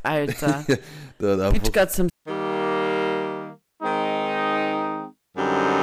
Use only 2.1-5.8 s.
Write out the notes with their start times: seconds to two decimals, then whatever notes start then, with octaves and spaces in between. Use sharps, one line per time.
2.26 D#3 G3 A#3
3.82 D#3 G#3 C4 D#4
5.36 F#2 D3 G3 C4 D#4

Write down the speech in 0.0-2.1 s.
Alter. der hat einfach, Bitch got some